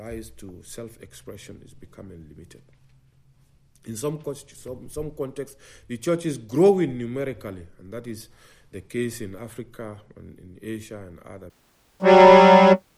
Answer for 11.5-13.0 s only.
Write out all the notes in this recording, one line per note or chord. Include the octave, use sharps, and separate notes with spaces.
F#3 G3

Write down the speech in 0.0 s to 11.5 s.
rise to self-expression is becoming limited. In some, some, some contexts, the church is growing numerically, and that is the case in Africa and in Asia and other